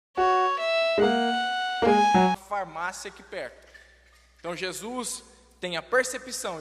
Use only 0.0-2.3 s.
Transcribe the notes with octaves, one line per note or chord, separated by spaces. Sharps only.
F#4 C#5
E5
G#3
A#3 F#5
A#3
G#3 G#5
F#3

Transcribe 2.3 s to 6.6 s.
farmácia aqui perto. Então Jesus tem a percepção